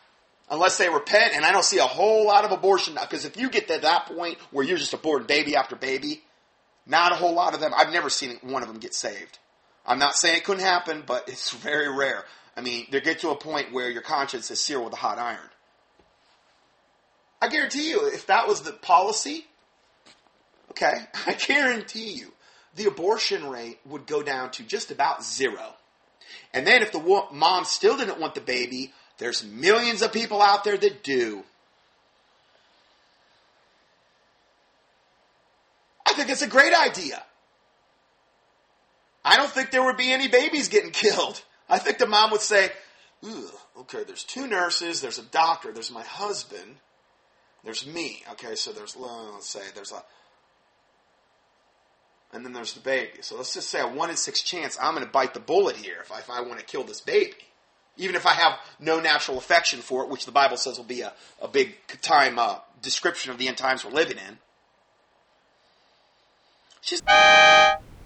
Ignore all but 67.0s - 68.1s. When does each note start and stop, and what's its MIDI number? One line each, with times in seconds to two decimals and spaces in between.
67.09 67.70 75
67.09 67.70 79
67.09 67.70 80